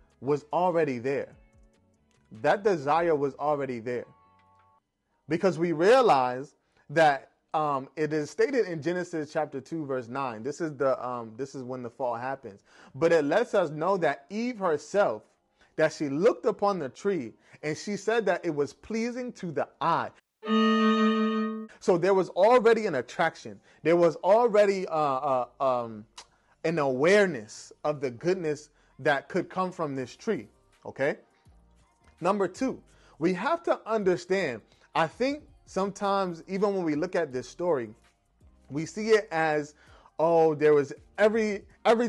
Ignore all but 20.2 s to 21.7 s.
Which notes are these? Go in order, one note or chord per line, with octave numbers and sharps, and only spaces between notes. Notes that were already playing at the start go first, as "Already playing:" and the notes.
A3 D#5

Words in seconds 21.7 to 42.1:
So there was already an attraction. There was already uh, uh, um, an awareness of the goodness that could come from this tree. Okay. Number two, we have to understand. I think sometimes, even when we look at this story, we see it as, oh, there was every every